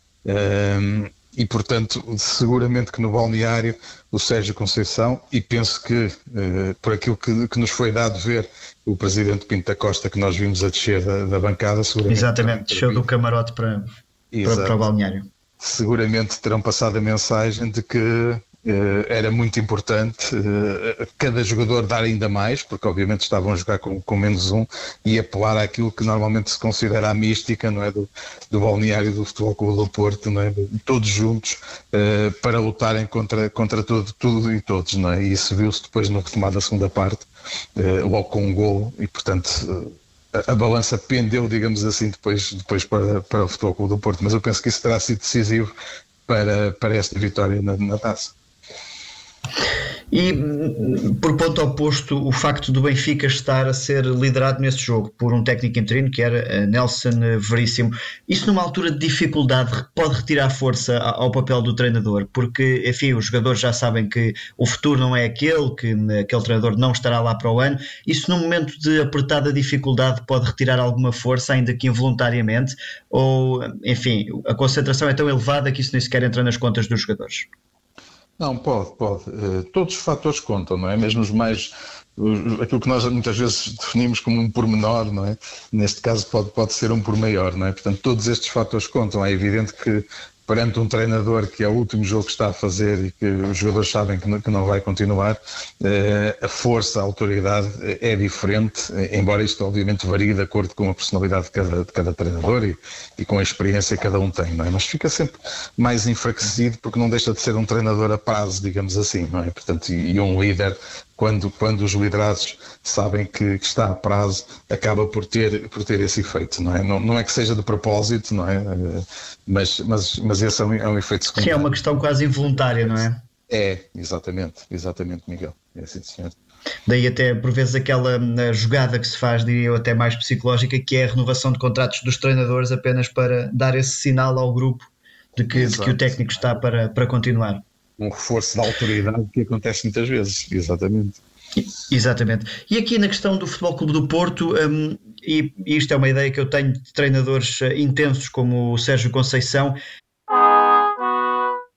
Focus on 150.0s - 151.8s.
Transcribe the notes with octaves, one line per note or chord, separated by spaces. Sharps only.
G#3 B3 D#4 G#4
B3 F#4 B4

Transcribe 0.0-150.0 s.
é, e, portanto, seguramente que no balneário o Sérgio Conceição, e penso que é, por aquilo que, que, nos foi dado ver o presidente Pinto da Costa, que nós vimos a descer da, da bancada, seguramente. Exatamente, desceu do camarote para, para, para o balneário seguramente terão passado a mensagem de que era muito importante uh, cada jogador dar ainda mais, porque obviamente estavam a jogar com, com, menos um e apelar àquilo que normalmente se considera a mística, não é? Do, do balneário do Futebol Clube do Porto, não é? Todos juntos uh, para lutarem contra, contra tudo, tudo e todos, não é? E isso viu-se depois no retomado da segunda parte, logo com um gol e portanto a, a balança pendeu, digamos assim, depois, depois para, para o Futebol Clube do Porto, mas eu penso que isso terá sido decisivo para, para esta vitória na, na taça. E, por ponto oposto, o facto do Benfica estar a ser liderado nesse jogo por um técnico interino que era eh, Nelson Veríssimo, isso numa altura de dificuldade pode retirar força ao papel do treinador, porque, enfim, os jogadores já sabem que o futuro não é aquele, que aquele treinador não estará lá para o ano. Isso, num momento de apertada dificuldade, pode retirar alguma força, ainda que involuntariamente, ou, enfim, a concentração é tão elevada que isso nem sequer entra nas contas dos jogadores. Não, pode, pode. Uh, todos os fatores contam, não é? Mesmo os mais. Aquilo que nós muitas vezes definimos como um pormenor, não é? Neste caso pode, pode ser um por maior, não é? Portanto, todos estes fatores contam. É evidente que perante um treinador que é o último jogo que está a fazer e que os jogadores sabem que não, que não vai continuar, eh, a força, a autoridade é diferente, embora isto obviamente varie de acordo com a personalidade de cada, de cada treinador e, e com a experiência que cada um tem, não é? Mas fica sempre mais enfraquecido porque não deixa de ser um treinador a prazo, digamos assim, não é? Portanto, e, e um líder quando, quando os liderados sabem que, que, está a prazo, acaba por ter, por ter esse efeito, não é? Não, não é que seja de propósito, não é? Mas, mas, mas esse é um, é um efeito secundário. Sim, é uma questão quase involuntária, não é? É, exatamente, exatamente, Miguel. É assim, senhor. Daí até por vezes aquela jogada que se faz, diria eu, até mais psicológica, que é a renovação de contratos dos treinadores apenas para dar esse sinal ao grupo de que, de que o técnico está para, para continuar um reforço da autoridade que acontece muitas vezes, exatamente. Exatamente. E aqui na questão do Futebol Clube do Porto, um, e isto é uma ideia que eu tenho de treinadores uh, intensos como o Sérgio Conceição,